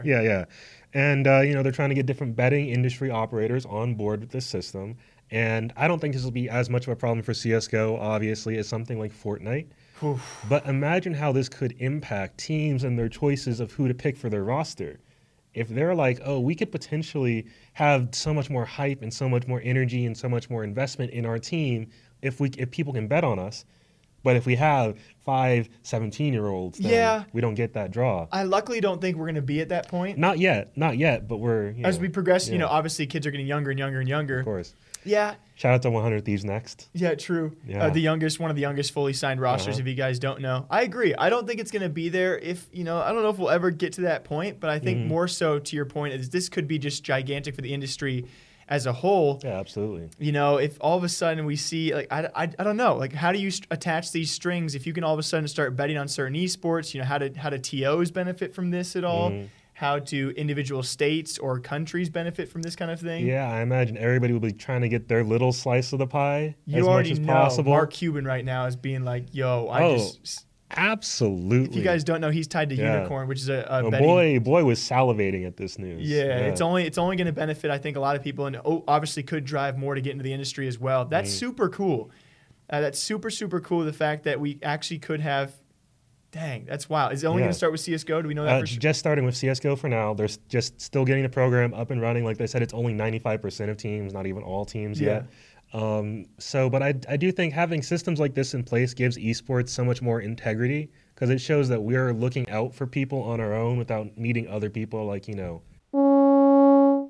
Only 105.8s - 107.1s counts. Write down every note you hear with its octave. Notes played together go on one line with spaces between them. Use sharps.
C#4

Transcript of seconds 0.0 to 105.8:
Yeah, yeah, and uh, you know they're trying to get different betting industry operators on board with this system. And I don't think this will be as much of a problem for CS:GO, obviously, as something like Fortnite. But imagine how this could impact teams and their choices of who to pick for their roster. If they're like, oh, we could potentially have so much more hype and so much more energy and so much more investment in our team if we if people can bet on us. But if we have five 17 year olds, then Yeah. we don't get that draw. I luckily don't think we're going to be at that point. Not yet, not yet, but we're you As know, we progress, you know, obviously kids are getting younger and younger and younger. of course. Yeah, Shout out to 100 Thieves next. yeah, true. Yeah. Uh, the youngest, one of the youngest fully signed rosters. Uh-huh. If you guys don't know, I agree. I don't think it's going to be there. If you know, I don't know if we'll ever get to that point. But I think Mm-hmm. more so to your point is this could be just gigantic for the industry as a whole. Yeah, absolutely. You know, if all of a sudden we see like I, I, I don't know, like how do you st- attach these strings? If you can all of a sudden start betting on certain esports, you know, how do how do TOs benefit from this at all? Mm-hmm. How do individual states or countries benefit from this kind of thing? Yeah, I imagine everybody will be trying to get their little slice of the pie You as already much as know possible. Mark Cuban right now is being like, "Yo, I Oh, just." Absolutely. If you guys don't know, he's tied to Yeah. Unikrn, which is a, a Oh, boy, boy was salivating at this news. Yeah, it's only it's only going to benefit I think a lot of people, and oh, obviously could drive more to get into the industry as well. That's Mm. super cool. Uh, that's super super cool. The fact that we actually could have. Dang, that's wild. Is it only Yeah. going to start with CS:GO? Do we know that Uh, for sure? just starting with CS:GO for now. They're just still getting the program up and running. Like they said, it's only 95% of teams, not even all teams Yeah. yet. Um, so, but I, I do think having systems like this in place gives esports so much more integrity because it shows that we're looking out for people on our own without needing other people, like you know,